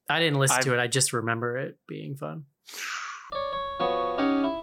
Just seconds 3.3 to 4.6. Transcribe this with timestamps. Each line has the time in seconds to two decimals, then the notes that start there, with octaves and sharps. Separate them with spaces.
3.32 C#5 D5
3.53 C#5
3.80 F3 B3 F#4 C#5
4.18 C#4 D#4 G4 D#5 F#5 G#5
4.44 E4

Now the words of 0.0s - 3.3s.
I didn't listen I've- to it. I just remember it being fun.